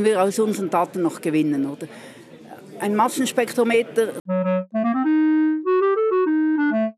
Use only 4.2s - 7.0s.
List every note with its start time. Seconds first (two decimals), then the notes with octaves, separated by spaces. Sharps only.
4.28 F#3
4.44 F#3
4.74 A3
4.84 A#3
4.94 C4
5.05 D#4
5.65 F#4
5.81 G4
5.96 A4
6.11 F#4
6.26 D#4
6.57 D4
6.72 A3